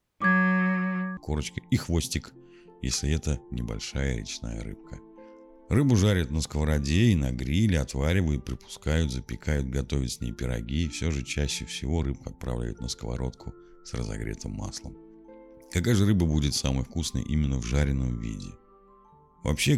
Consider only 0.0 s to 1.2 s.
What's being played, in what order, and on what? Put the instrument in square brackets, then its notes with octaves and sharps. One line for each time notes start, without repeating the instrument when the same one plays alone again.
[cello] F#3 [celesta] D6 G#6